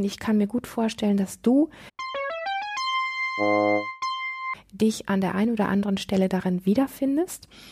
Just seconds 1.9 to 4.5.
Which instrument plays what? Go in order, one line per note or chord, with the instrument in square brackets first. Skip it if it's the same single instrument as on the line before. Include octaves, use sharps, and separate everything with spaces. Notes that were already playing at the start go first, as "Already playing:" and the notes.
[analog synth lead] C6
C#5
E5
G5
G#5
C6
[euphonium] G#2
[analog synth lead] C6